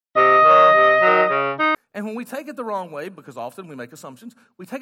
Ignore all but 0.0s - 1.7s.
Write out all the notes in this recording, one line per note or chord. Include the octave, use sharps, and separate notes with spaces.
C3 D#5
D#3 F#3
C3
D#3 F#3
C#3
D#4